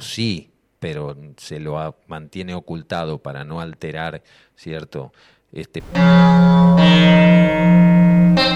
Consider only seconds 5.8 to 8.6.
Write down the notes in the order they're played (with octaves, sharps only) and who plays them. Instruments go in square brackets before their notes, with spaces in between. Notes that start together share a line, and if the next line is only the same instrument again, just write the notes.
[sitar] C#3 [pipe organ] F3
[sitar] D#3
[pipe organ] F3
[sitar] C4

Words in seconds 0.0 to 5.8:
sí, pero se lo mantiene ocultado para no alterar, ¿cierto? Este